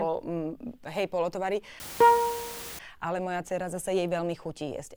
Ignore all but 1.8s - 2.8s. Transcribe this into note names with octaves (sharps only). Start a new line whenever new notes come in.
A#4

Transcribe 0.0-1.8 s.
alebo mm, hej, polotovary,